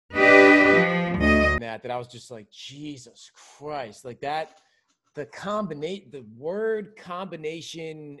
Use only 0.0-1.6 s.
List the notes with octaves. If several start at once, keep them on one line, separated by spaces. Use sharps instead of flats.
D4 G4 B4 D#5
F3
D2 D#5